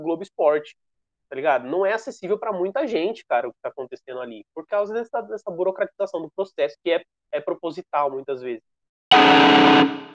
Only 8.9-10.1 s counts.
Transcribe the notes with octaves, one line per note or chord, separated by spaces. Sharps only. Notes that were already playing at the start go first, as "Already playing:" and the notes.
C#4 D#4 F4 G#4 A4 F#5